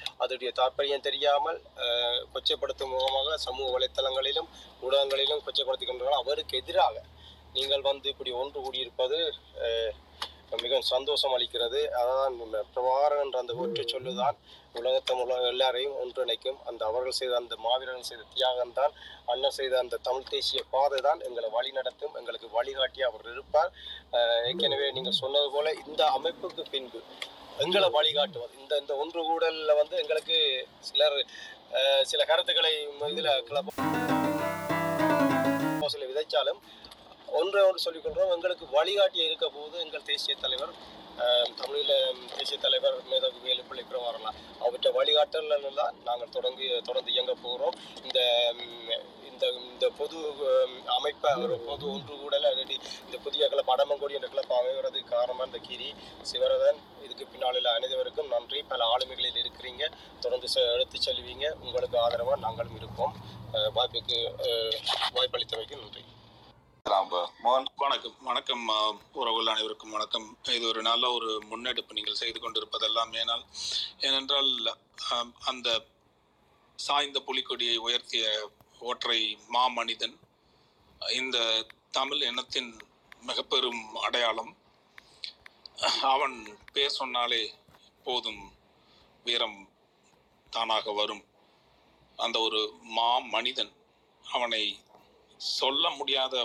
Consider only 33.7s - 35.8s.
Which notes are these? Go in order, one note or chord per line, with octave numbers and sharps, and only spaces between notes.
G2 D#3 C4
B3
G2 D#3 C4
D4
G2 E3
G2 E3
A2 E3 D#4
D4
C#4
A2 E3 C4
C#4
D#3 C#4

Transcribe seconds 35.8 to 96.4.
ஹவுஸில் விதைச்சாலும் ஒன்றை ஒன்று சொல்லிக்கொள்கிறோம். எங்களுக்கு வழிகாட்டி இருக்க போது எங்கள் தேசிய தலைவர் தமிழில் தேசிய தலைவர் மேதகு வேலுப்பிள்ளை பிரவாரலாம் அவற்றை வழிகாட்டல் தான் நாங்கள் தொடங்கி தொடர்ந்து இயங்க போகிறோம். இந்த இந்த இந்த பொது அமைப்பை ஒரு பொது ஒன்று கூடல ரெடி. இந்த புதிய கிளப் அடமங்கொடி என்ற கிளப் அமைகிறதுக்கு காரணமாக இந்த கிரி சிவரதன். இதுக்கு பின்னால் உள்ள அனைவருக்கும் நன்றி. பல ஆளுமைகளில் இருக்கிறீங்க. தொடர்ந்து செ- எடுத்துச் செல்வீங்க. உங்களுக்கு ஆதரவாக நாங்களும் இருப்போம். வாய்ப்புக்கு வாய்ப்பளித்தமைக்கு நன்றி. மோகன். வணக்கம். வணக்கம் உறவுகள் அனைவருக்கும் வணக்கம். இது ஒரு நல்ல ஒரு முன்னெடுப்பு நீங்கள் செய்து கொண்டிருப்பதெல்லாம் ஏனால் ஏனென்றால் அந்த சாய்ந்த புலிக்கொடியை உயர்த்திய ஒற்றை மாமனிதன். இந்த தமிழ் இனத்தின் மிகப்பெரும் அடையாளம். அவன் பேர் சொன்னாலே போதும் வீரம் தானாக வரும். அந்த ஒரு மா மனிதன் அவனை சொல்ல முடியாத